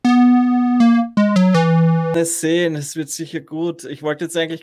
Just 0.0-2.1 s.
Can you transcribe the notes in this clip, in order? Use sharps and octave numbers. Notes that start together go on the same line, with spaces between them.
B3
A#3
G#3
F#3
E3